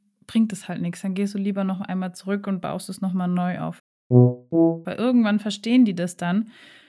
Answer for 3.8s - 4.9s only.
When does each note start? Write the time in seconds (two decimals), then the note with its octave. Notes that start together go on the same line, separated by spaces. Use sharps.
4.11 B2
4.53 E3